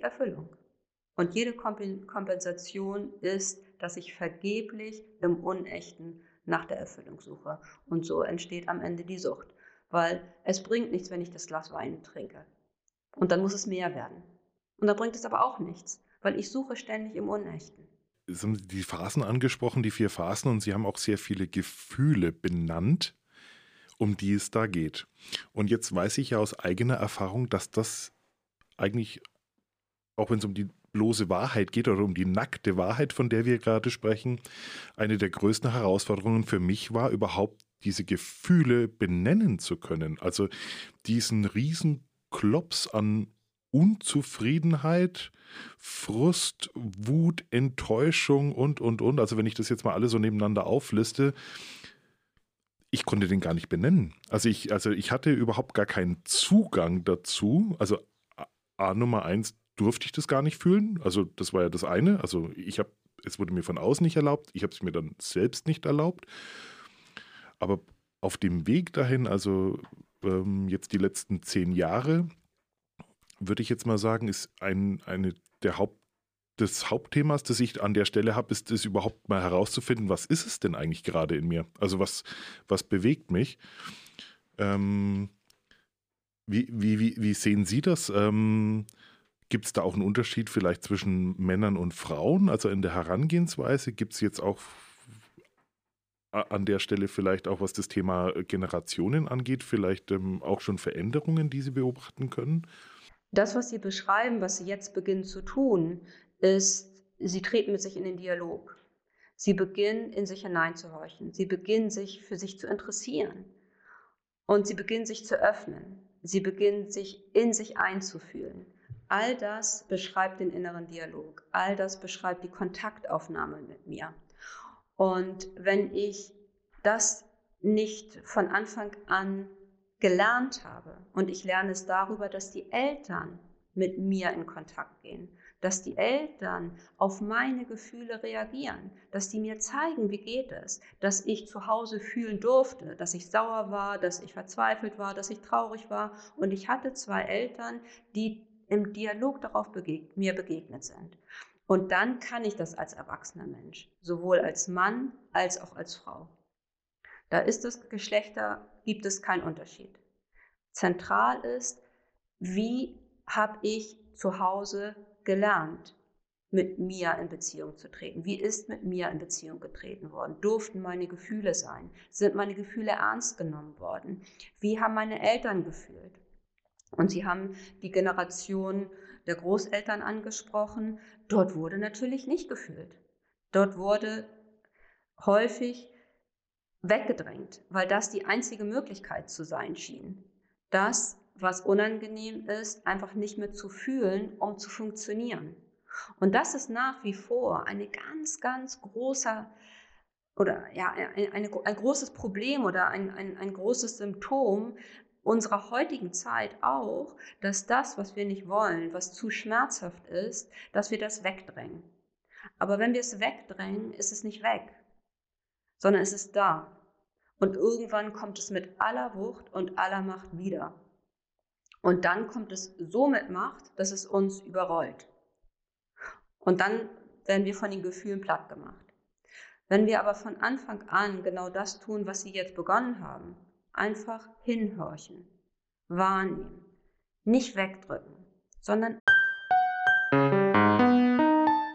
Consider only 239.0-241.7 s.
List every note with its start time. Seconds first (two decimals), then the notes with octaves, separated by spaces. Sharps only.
239.08 G6
239.51 F#5
239.87 G6
240.12 C#3
240.32 G3
240.54 G#2
240.79 B3
241.19 D#4
241.47 A5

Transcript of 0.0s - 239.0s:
Erfüllung. Und jede Kompensation ist, dass ich vergeblich im Unechten nach der Erfüllung suche. Und so entsteht am Ende die Sucht. Weil es bringt nichts, wenn ich das Glas Wein trinke. Und dann muss es mehr werden. Und dann bringt es aber auch nichts, weil ich suche ständig im Unechten. Sie haben die Phasen angesprochen, die vier Phasen, und Sie haben auch sehr viele Gefühle benannt, um die es da geht. Und jetzt weiß ich ja aus eigener Erfahrung, dass das eigentlich, auch wenn es um die bloße Wahrheit geht oder um die nackte Wahrheit, von der wir gerade sprechen, eine der größten Herausforderungen für mich war, überhaupt diese Gefühle benennen zu können. Also diesen riesen Klops an Unzufriedenheit, Frust, Wut, Enttäuschung und, und, und. Also wenn ich das jetzt mal alle so nebeneinander aufliste, ich konnte den gar nicht benennen. Also ich, also ich hatte überhaupt gar keinen Zugang dazu. Also A Nummer eins durfte ich das gar nicht fühlen. Also das war ja das eine. Also ich habe, es wurde mir von außen nicht erlaubt. Ich habe es mir dann selbst nicht erlaubt. Aber auf dem Weg dahin, also ähm, jetzt die letzten zehn Jahre, würde ich jetzt mal sagen, ist ein, eine der Haupt, des Hauptthemas, das ich an der Stelle habe, ist es überhaupt mal herauszufinden, was ist es denn eigentlich gerade in mir? Also was, was bewegt mich? Ähm, wie, wie, wie, wie sehen Sie das? Ähm, Gibt es da auch einen Unterschied vielleicht zwischen Männern und Frauen? Also in der Herangehensweise gibt es jetzt auch an der Stelle vielleicht auch, was das Thema Generationen angeht, vielleicht ähm, auch schon Veränderungen, die Sie beobachten können? Das, was Sie beschreiben, was Sie jetzt beginnen zu tun, ist, Sie treten mit sich in den Dialog. Sie beginnen, in sich hineinzuhorchen. Sie beginnen, sich für sich zu interessieren. Und Sie beginnen, sich zu öffnen. Sie beginnen, sich in sich einzufühlen. All das beschreibt den inneren Dialog. All das beschreibt die Kontaktaufnahme mit mir. Und wenn ich das nicht von Anfang an gelernt habe und ich lerne es darüber, dass die Eltern mit mir in Kontakt gehen, dass die Eltern auf meine Gefühle reagieren, dass die mir zeigen, wie geht es, dass ich zu Hause fühlen durfte, dass ich sauer war, dass ich verzweifelt war, dass ich traurig war und ich hatte zwei Eltern, die im Dialog darauf begeg mir begegnet sind. Und dann kann ich das als erwachsener Mensch, sowohl als Mann als auch als Frau. Da ist das Geschlechter, gibt es keinen Unterschied. Zentral ist, wie habe ich zu Hause gelernt, mit mir in Beziehung zu treten? Wie ist mit mir in Beziehung getreten worden? Durften meine Gefühle sein? Sind meine Gefühle ernst genommen worden? Wie haben meine Eltern gefühlt? Und Sie haben die Generation der Großeltern angesprochen. Dort wurde natürlich nicht gefühlt. Dort wurde häufig weggedrängt, weil das die einzige Möglichkeit zu sein schien. Das, was unangenehm ist, einfach nicht mehr zu fühlen, um zu funktionieren. Und das ist nach wie vor eine ganz, ganz großer oder ja, ein, ein, ein großes Problem oder ein, ein, ein großes Symptom unserer heutigen Zeit auch, dass das, was wir nicht wollen, was zu schmerzhaft ist, dass wir das wegdrängen. Aber wenn wir es wegdrängen, ist es nicht weg, sondern es ist da. Und irgendwann kommt es mit aller Wucht und aller Macht wieder. Und dann kommt es so mit Macht, dass es uns überrollt. Und dann werden wir von den Gefühlen platt gemacht. Wenn wir aber von Anfang an genau das tun, was Sie jetzt begonnen haben, einfach hinhorchen, wahrnehmen, nicht wegdrücken, sondern